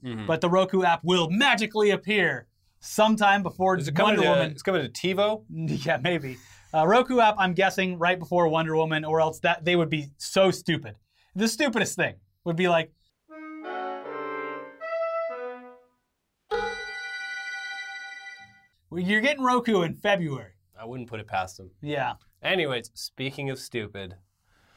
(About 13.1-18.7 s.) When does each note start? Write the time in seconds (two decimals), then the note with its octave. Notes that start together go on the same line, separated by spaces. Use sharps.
13.30 D#4
13.63 A3 C#4 F#4 D#5 F#5 G#5
14.03 C#3 G3 D4 A4 A#4 C5
14.81 E5
15.29 B3
16.51 G#4 A#4 G5 F#6 B6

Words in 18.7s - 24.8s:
well, you're getting Roku in February. I wouldn't put it past them. Yeah. Anyways, speaking of stupid.